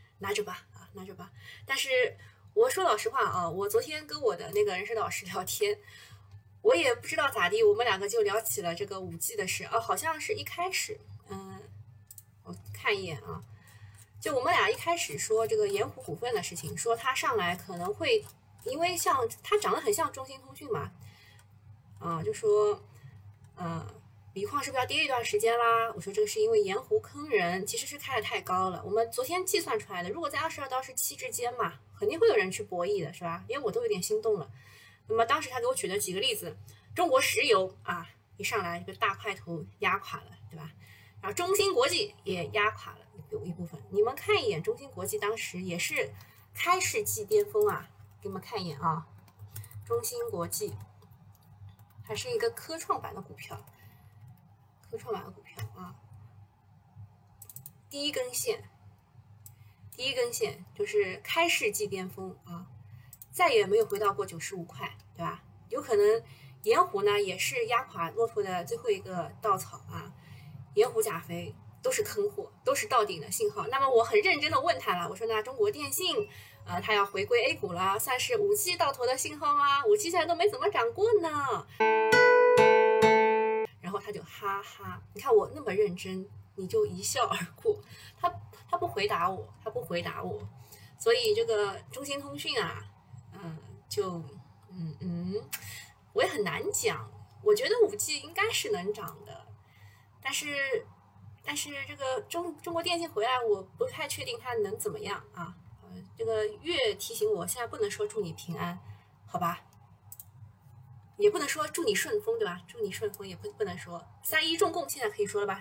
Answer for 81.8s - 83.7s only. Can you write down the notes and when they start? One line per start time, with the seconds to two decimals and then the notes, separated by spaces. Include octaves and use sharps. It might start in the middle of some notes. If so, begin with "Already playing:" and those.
Already playing: A3 E4
82.12 B4
82.57 A3
83.02 A3